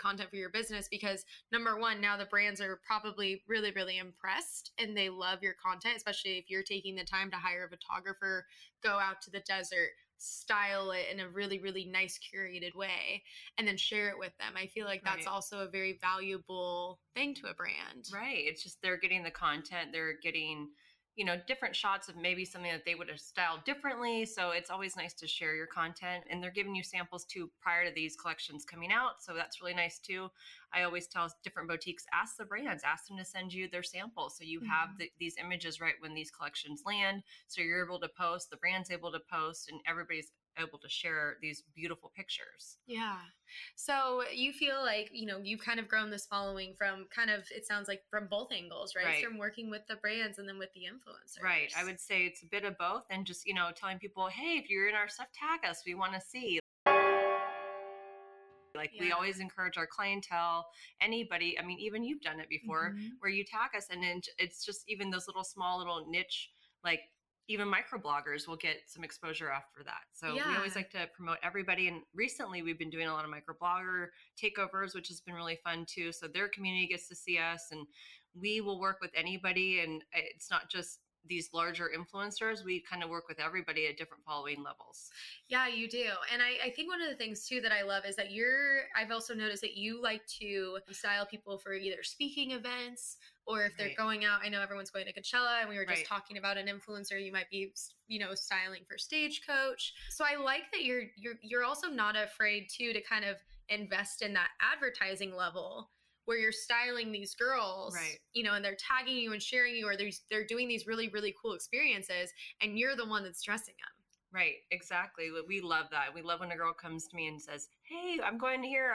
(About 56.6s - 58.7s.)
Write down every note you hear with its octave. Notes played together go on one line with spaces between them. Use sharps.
G4 D5 F5 G#5 C#6